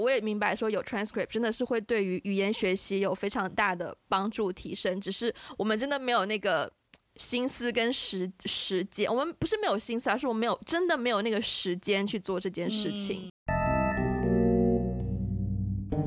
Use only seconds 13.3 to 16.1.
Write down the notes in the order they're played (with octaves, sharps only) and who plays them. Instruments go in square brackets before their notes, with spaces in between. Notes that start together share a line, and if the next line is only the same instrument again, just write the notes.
[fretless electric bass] F1 [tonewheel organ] D#5 E5 A5
[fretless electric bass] C2
[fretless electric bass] B1 [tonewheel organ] G4
[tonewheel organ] F#3 A#3
G2
[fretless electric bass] D3 D#3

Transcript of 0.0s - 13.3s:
我也明白说有 transcript 真的是会对于语言学习有非常大的帮助提升，只是我们真的没有那个。心思跟时时间，我们不是没有心思，而是我没有真的没有那个时间去做这件事情。